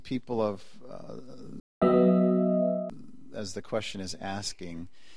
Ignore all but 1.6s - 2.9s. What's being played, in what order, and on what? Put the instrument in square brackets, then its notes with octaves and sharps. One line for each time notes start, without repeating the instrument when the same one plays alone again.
[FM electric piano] F#3 B3 D#5 E5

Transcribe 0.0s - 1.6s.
people of, uh,